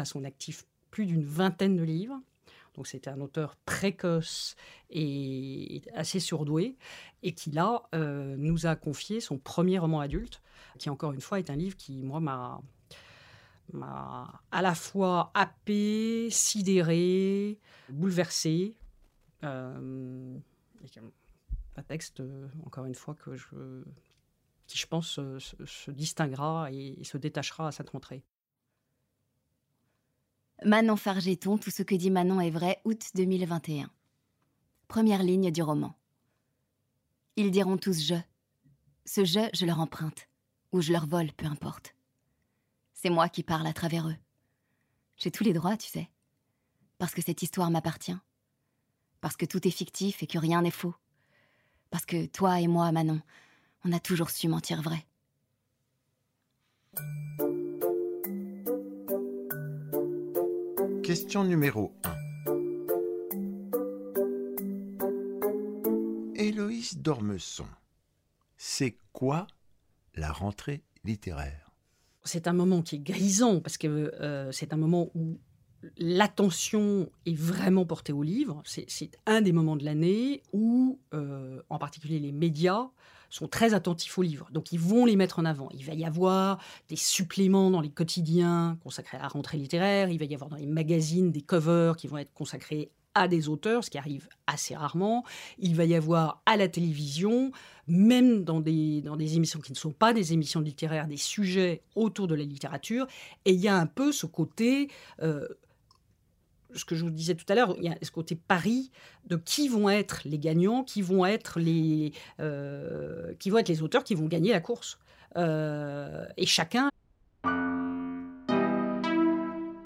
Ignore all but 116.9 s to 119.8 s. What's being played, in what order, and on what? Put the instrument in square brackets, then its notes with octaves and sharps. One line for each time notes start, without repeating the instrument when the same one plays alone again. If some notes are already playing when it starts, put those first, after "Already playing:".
[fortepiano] F2 D6 F#6
[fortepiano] B2 E3 G3 [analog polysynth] D#5
[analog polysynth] E4